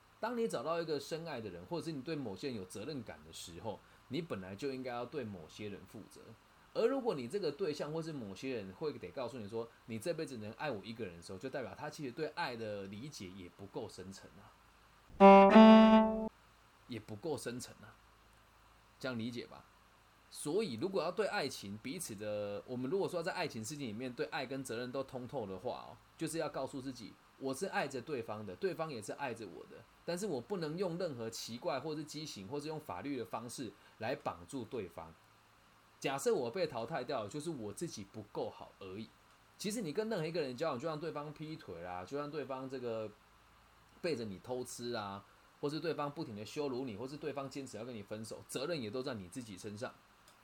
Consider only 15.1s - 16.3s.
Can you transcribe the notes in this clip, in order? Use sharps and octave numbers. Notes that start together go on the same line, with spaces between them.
G3
A3